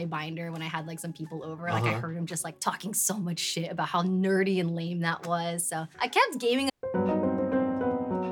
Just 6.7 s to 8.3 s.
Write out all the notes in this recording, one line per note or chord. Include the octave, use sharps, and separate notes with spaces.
C5
G2 F#3 B3 B4
D#4 D#5
C4 C5
C4 C5
C4 C5
B3 B4
F#3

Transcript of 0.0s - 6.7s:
binder when I had like some people over. Like I Uh-huh. heard him just like talking so much shit about how nerdy and lame that was. So I kept gaming